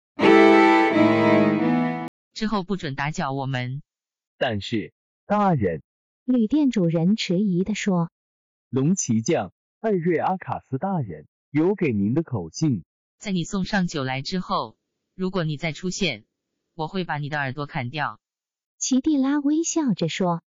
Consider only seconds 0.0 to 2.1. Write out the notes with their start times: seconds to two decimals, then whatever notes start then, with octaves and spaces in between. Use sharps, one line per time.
0.20 G#3 E4 G4 A4 B4 E5
0.93 A2 D#3 G#3 D#4 E4
1.61 E3 B3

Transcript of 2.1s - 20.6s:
之后不准打搅我们。但是，大人，旅店主人迟疑地说。龙骑将艾瑞阿卡斯大人有给您的口信。在你送上酒来之后，如果你再出现，我会把你的耳朵砍掉。奇蒂拉微笑着说，